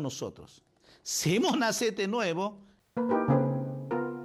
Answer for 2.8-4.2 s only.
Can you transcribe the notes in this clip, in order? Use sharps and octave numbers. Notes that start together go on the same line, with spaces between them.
A#3 B4
D#4 E4 G4 A#4 B4
C#3 A#3 C4 G#4 A4 B4
B3 F4 A#4